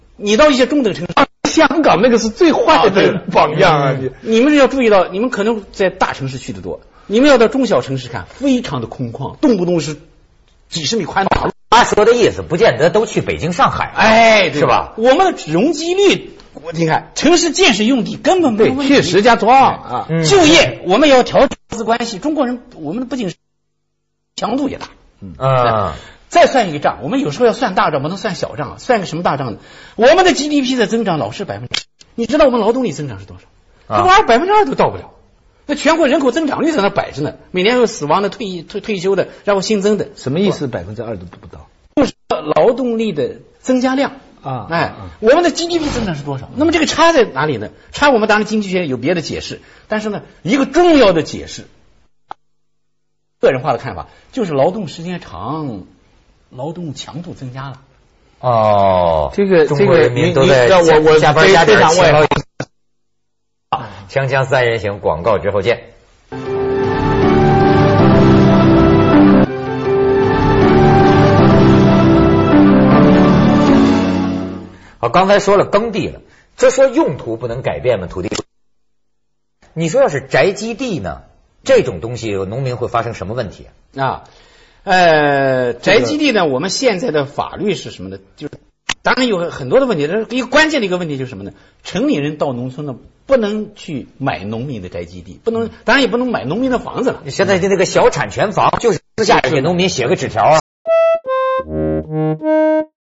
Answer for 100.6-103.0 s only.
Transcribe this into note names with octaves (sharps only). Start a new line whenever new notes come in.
E5
C5
D#2
D#3
D#4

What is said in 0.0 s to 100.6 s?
你到一些中等城市，香港那个是最坏的榜样啊！你你们要注意到，你们可能在大城市去的多，你们要到中小城市看，非常的空旷，动不动是几十米宽的马路。他说的意思不见得都去北京、上海，哎，对是吧？我们的容积率，我你看城市建设用地根本没有。去石家庄啊，嗯就业我们也要调整关系。中国人我们不仅是强度也大，嗯再算一个账，我们有时候要算大账，不能算小账。算个什么大账呢？我们的 GDP 的增长老是百分之，你知道我们劳动力增长是多少？啊这玩意儿百分之二都到不了。那全国人口增长率在那摆着呢，每年有死亡的、退役、退退休的，然后新增的，什么意思？百分之二都不到就是劳动力的增加量。啊！哎啊，我们的 GDP 增长是多少？那么这个差在哪里呢？差我们当然经济学有别的解释，但是呢，一个重要的解释，个人化的看法就是劳动时间长，劳动强度增加了。哦，这个中国人民都在这个你你我我下班加点勤劳。锵锵三人行，广告之后见。好，刚才说了耕地了，这说用途不能改变吗？土地，你说要是宅基地呢？这种东西农民会发生什么问题啊？呃，宅基地呢，我们现在的法律是什么呢？就是当然有很多的问题，但是一个关键的一个问题就是什么呢？城里人到农村呢，不能去买农民的宅基地，不能，当然也不能买农民的房子了。现在的那个小产权房，就是私下给农民写个纸条啊。